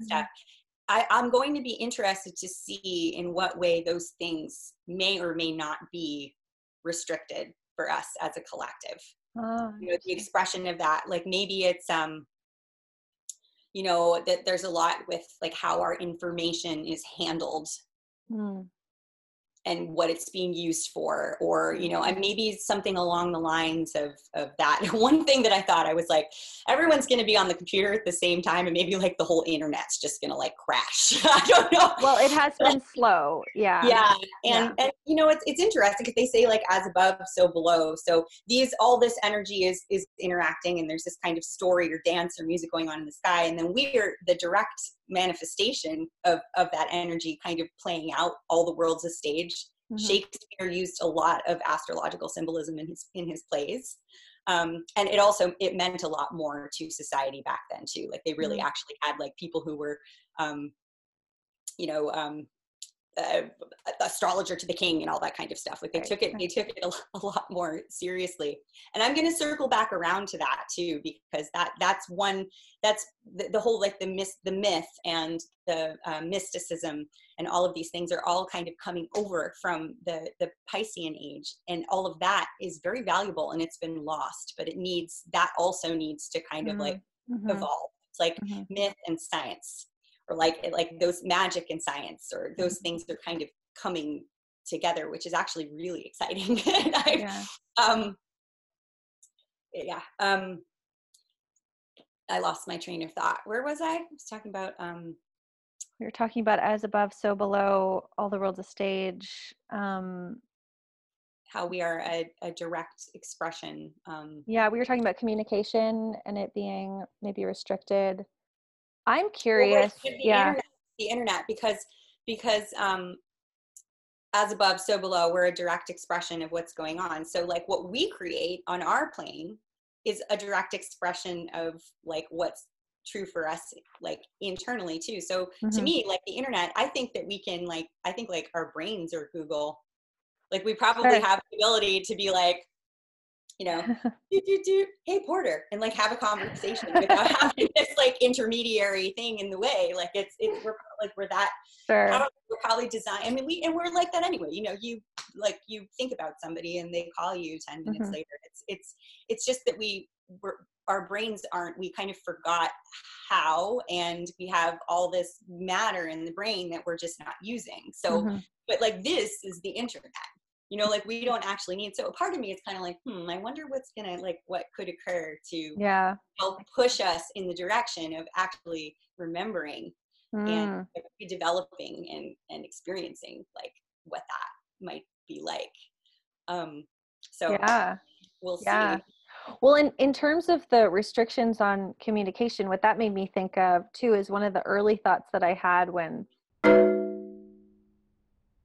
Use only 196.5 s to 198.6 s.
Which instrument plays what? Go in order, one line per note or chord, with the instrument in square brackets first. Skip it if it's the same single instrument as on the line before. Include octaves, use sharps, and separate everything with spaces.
[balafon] G#3 D#4 F#4 B4 C#5 E5